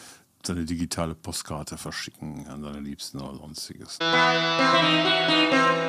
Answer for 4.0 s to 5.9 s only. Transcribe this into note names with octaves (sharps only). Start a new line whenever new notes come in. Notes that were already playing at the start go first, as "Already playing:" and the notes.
Already playing: E3
B3
C4
E4
D#4
F#4
D#4
C4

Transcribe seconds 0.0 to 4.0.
seine digitale Postkarte verschicken an seine Liebsten oder sonstiges.